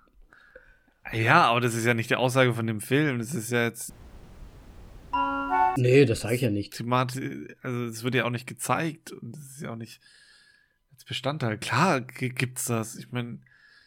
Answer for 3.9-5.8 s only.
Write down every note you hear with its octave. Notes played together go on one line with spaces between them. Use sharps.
C#4 B5
F#4 F#5 A5